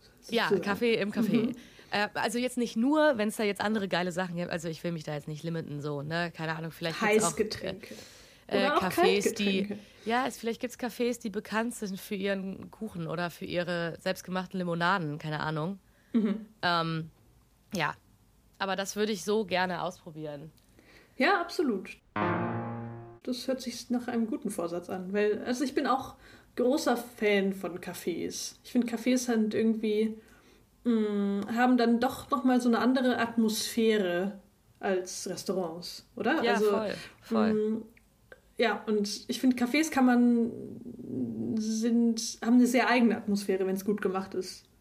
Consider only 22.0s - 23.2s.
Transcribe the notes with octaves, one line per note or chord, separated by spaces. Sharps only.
G#2
F3
A2
A#2